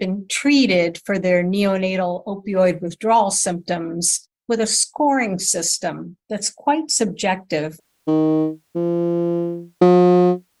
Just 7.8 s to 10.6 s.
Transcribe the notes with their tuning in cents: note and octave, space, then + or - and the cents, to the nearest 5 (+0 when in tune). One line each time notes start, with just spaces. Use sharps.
D#3 +10
F3 -35
F3 +40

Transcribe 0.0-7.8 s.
been treated for their neonatal opioid withdrawal symptoms with a scoring system that's quite subjective